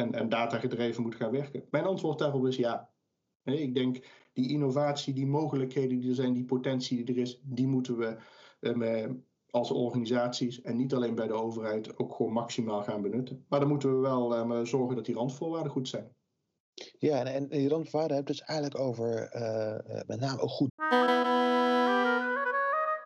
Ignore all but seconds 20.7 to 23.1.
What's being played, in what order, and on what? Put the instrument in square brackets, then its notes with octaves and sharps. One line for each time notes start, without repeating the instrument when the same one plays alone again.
[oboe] D#4
[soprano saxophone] B3
[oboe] E4
[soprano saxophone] B3
[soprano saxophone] B3 [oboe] E4
[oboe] G4
A#4
B4
C#5
B4
C#5
D#5
D#5